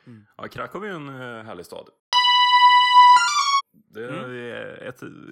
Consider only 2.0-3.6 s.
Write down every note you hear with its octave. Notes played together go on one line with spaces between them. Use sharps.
B5
F6
D6
C#6